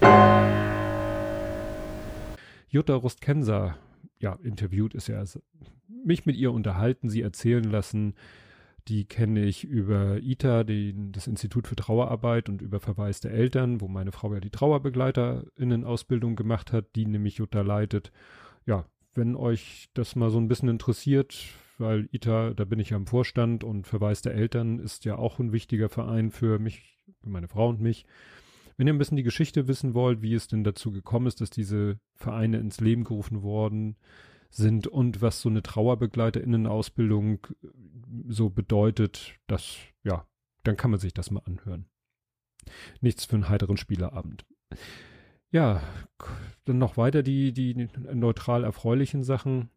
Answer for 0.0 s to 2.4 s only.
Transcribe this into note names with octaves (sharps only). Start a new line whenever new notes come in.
G#1 G#2 C5 F#5 C6 F#6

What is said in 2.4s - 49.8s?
Jutta Rustkenser ja interviewt, ist ja also, mich mit ihr unterhalten, sie erzählen lassen, die kenne ich über ITA, die, das Institut für Trauerarbeit und über Verweis der Eltern, wo meine Frau ja die Trauerbegleiterinnen-Ausbildung gemacht hat, die nämlich Jutta leitet. Ja, wenn euch das mal so ein bisschen interessiert, weil ITA, da bin ich ja im Vorstand und Verweis der Eltern ist ja auch ein wichtiger Verein für mich, für meine Frau und mich. Wenn ihr ein bisschen die Geschichte wissen wollt, wie es denn dazu gekommen ist, dass diese Vereine ins Leben gerufen worden sind und was so eine Trauerbegleiterinnen-Ausbildung so bedeutet, dass, ja, dann kann man sich das mal anhören. Nichts für einen heiteren Spielerabend. Ja, dann noch weiter die, die neutral erfreulichen Sachen.